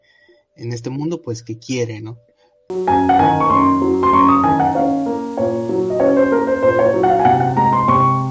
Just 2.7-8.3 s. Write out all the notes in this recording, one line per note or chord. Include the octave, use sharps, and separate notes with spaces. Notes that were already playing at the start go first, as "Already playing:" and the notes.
Already playing: F#3
F#2 G#5
F#5
D#3 G#5
C#6
F#2 C6
F#3
C6
F#2 C#6
D#6
D#3 G#5
F#5
C#4 F5
A#3
A#2 C#5
F#3
D#5
C#4 C#5
C5
A#3 A#4
C5
A#2 C5
C#5
F#3
F#5
F5
G#5
C3 F#5
F#5
G#3 A#5
C6
C3 C#6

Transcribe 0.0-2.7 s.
en este mundo, pues que quiere, ¿no?